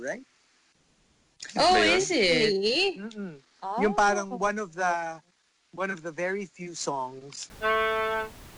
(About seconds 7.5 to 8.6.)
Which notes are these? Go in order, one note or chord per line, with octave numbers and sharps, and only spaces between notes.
A3